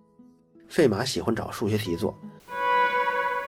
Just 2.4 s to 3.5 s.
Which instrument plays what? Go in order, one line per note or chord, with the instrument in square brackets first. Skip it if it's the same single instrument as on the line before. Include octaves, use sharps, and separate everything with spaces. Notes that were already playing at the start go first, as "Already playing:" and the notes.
[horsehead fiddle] B4 C#5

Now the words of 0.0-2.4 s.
费马喜欢找数学题做，